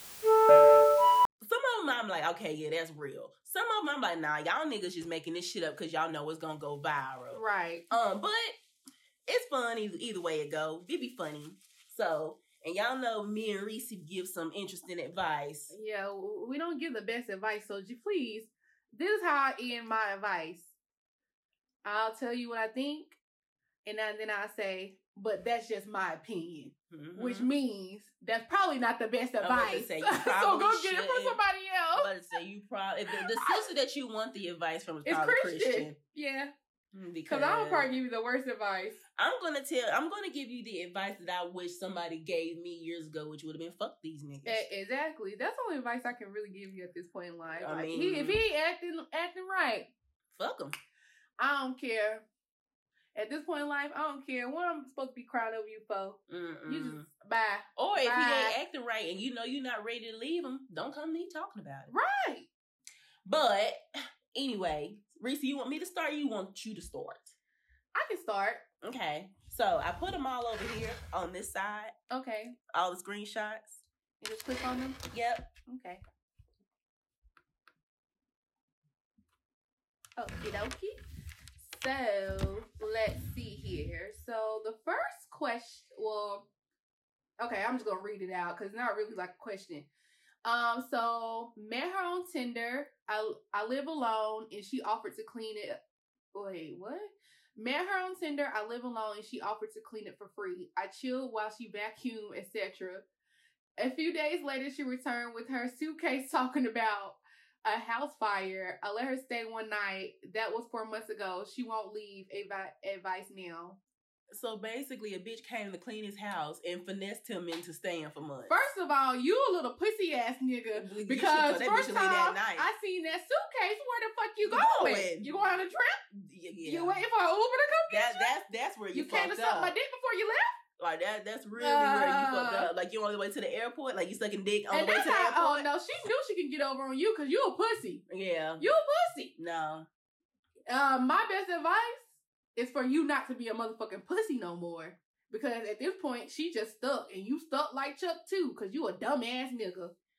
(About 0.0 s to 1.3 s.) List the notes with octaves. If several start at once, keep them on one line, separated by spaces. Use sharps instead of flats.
A4
D5
B5